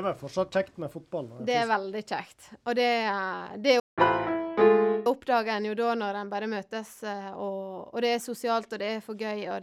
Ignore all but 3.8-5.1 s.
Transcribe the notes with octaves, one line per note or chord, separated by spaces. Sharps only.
A1 E3 F4 C5 B5 F#6
E4
G#3 A3 F4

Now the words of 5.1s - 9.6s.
oppdager en jo da når en bare møtes, eh, og, og det er sosialt, og det er for gøy, og